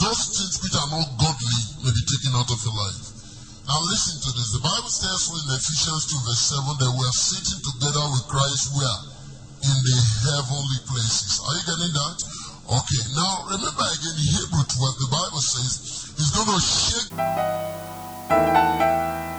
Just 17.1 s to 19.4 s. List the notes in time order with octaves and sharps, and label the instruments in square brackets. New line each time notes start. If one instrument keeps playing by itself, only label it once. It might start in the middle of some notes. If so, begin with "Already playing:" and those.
Already playing: [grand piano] G1 G2 E3
E5 G5
D#5 F#5
E2 D#3 A3 E4 E5 G5
G5
F#5 A5
E5 G5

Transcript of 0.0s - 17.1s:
those things which are not godly may be taken out of your life. Now listen to this. The Bible says in Ephesians 2 verse 7 that we are sitting together with Christ where? In the heavenly places. Are you getting that? Okay. Now remember again in Hebrew 12 the Bible says he's going to shake